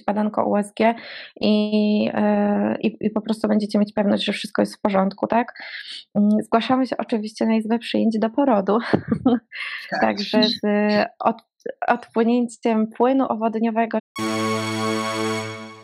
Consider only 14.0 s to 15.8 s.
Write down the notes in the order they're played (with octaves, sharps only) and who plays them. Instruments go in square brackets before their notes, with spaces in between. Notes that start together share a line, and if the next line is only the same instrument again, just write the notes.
[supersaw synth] A2 C#6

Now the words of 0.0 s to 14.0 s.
badanko USG i, e, i, i, po prostu będziecie mieć pewność, że wszystko jest w porządku, tak? Mm, zgłaszamy się oczywiście na izbę przyjęć do porodu, tak. także z od, odpłynięciem płynu owodniowego